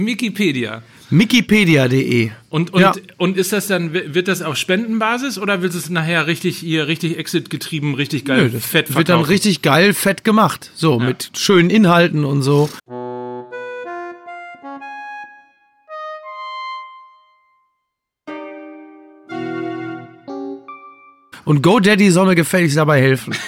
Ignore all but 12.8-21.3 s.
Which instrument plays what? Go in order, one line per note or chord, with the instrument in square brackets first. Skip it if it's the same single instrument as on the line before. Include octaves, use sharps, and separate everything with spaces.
[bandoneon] B2
B4
F4
F5
C#4
G#5
[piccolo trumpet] D#5
C6
[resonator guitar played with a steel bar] D#4 G4 D5
[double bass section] B2 E3 B3 [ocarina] E4 [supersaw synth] F#4 F5
[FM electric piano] C#4 G4
D6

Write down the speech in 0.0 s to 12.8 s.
Wikipedia. Wikipedia.de Und, und, ja. und ist das dann, wird das auf Spendenbasis oder wird es nachher richtig, ihr richtig Exit getrieben, richtig geil Nö, fett verkaufen? Wird dann richtig geil fett gemacht. So, ja. mit schönen Inhalten und so.